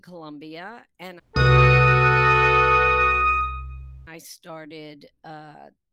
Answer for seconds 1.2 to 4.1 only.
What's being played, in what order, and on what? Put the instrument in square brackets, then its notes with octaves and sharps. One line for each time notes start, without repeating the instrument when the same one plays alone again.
[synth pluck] C2 [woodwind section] B2 F#4 [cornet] A4 [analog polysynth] D#6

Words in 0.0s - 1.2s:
Columbia and